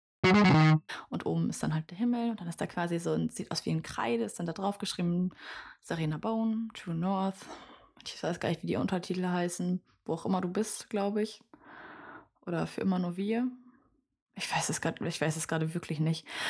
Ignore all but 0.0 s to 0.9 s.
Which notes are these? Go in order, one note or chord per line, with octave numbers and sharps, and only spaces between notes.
F#3
G#3
F#3
C#3
D#3